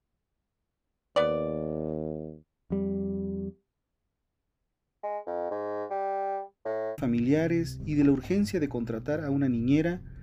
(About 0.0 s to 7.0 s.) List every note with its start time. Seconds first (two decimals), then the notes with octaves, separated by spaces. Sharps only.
1.16 D#2 B3 D5
2.70 F2 G3
5.03 G#3
5.27 F2
5.51 G#2
5.90 G3
6.65 A2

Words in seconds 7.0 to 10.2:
familiares y de la urgencia de contratar a una niñera